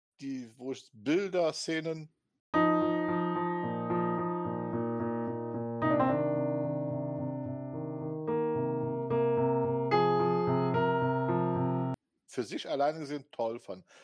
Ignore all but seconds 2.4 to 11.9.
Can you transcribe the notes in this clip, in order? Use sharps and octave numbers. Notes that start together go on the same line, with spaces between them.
F3 D#4
F3
F3
F3
A#2
F3
F3
A#2
A#2
A#2
A#2
A#2
C3 D#4
D4
C4
D#3 D4
C3
D#3
C3
C3
C3
D#3
D#3
D#3 A#3
C3
C3
C3 A#3
C3
C3
F3 G#4
F3
C3
C3 A#4
C3
F3
C3